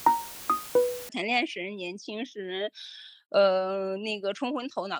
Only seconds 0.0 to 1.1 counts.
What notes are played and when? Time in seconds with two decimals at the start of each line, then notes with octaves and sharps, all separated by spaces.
0.06 A#5
0.50 D#6
0.75 B4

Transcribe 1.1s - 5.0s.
谈恋爱使人年轻，使人，呃，那个冲昏头脑。